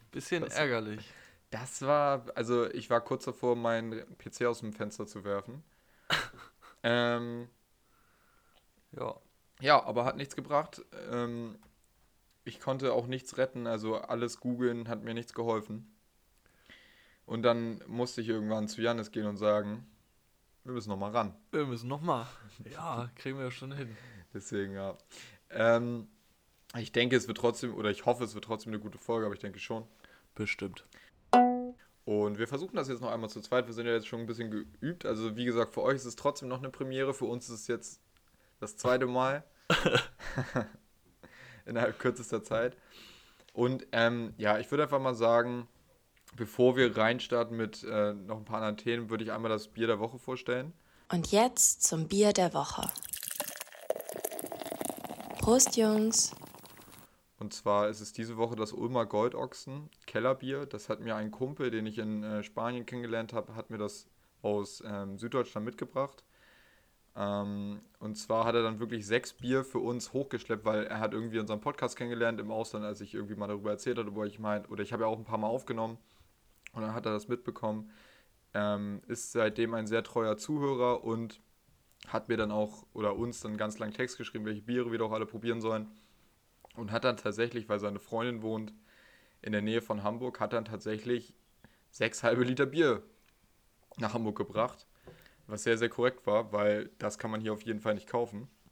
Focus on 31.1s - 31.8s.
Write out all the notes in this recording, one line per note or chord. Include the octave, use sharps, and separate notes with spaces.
B3